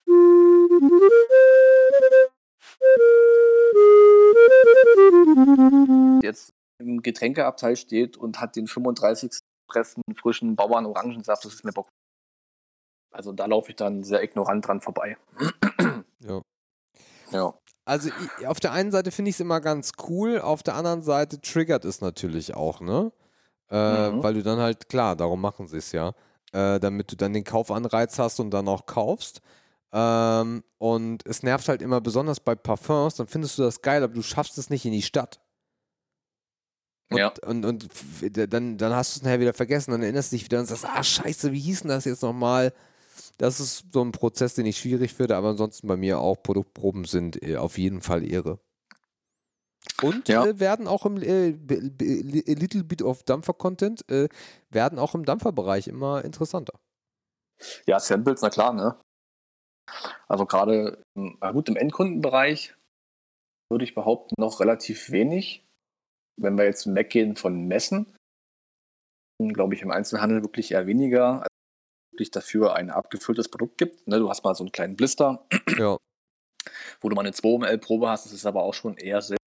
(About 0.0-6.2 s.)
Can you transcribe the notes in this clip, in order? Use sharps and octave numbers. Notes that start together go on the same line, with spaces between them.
F4
F4
C#4
F4
G4
A#4
C5
C#5
C5
C5
C5
A#4
G#4
A#4
C5
A#4
C5
A#4
G4
F4
D#4
C4
C#4
C4
C#4
C4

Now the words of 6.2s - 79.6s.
jetzt im Getränkeabteil steht und hat den 35. Pressen frischen Bauern Orangensaft, das ist mir Bock. Also da laufe ich dann sehr ignorant dran vorbei. Ja. Ja. Also auf der einen Seite finde ich es immer ganz cool, auf der anderen Seite triggert es natürlich auch, ne? Äh, Mhm. Weil du dann halt, klar, darum machen sie es ja, äh, damit du dann den Kaufanreiz hast und dann auch kaufst. Ähm, und es nervt halt immer besonders bei Parfums, dann findest du das geil, aber du schaffst es nicht in die Stadt. Und, Ja. und, und dann, dann hast du es nachher wieder vergessen, dann erinnerst du dich wieder und sagst, ah scheiße, wie hieß denn das jetzt nochmal? Das ist so ein Prozess, den ich schwierig finde, aber ansonsten bei mir auch Produktproben sind äh, auf jeden Fall Ehre. Und Ja. äh, werden auch im äh, a Little Bit of Dampfer-Content, äh, werden auch im Dampferbereich immer interessanter. Ja, Samples, na klar, ne? Also gerade, gut, im Endkundenbereich würde ich behaupten, noch relativ wenig. Wenn wir jetzt weggehen von Messen, glaube ich im Einzelhandel wirklich eher weniger, als wirklich dafür ein abgefülltes Produkt gibt. Ne, du hast mal so einen kleinen Blister, Ja. wo du mal eine 2 ml Probe hast. Das ist aber auch schon eher selten